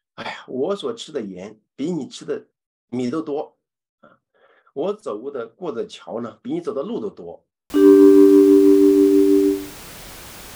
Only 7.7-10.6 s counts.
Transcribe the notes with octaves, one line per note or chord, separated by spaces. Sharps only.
D4 G4